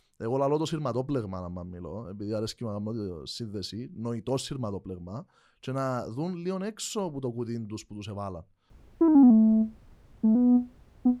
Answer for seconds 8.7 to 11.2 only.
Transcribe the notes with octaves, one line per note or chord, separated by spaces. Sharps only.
E4
D#4
C#4
B3
A3
A3
B3
B3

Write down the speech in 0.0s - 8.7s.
Εγώ λαλώ το σειρματόπλεγμα να μιλώ, επειδή αρέσκει μου να κάνω τη σύνδεση, νοητό σειρματόπλεγμα, και να δουν λίγο έξω από το κουτί τους που τους εβάλαν.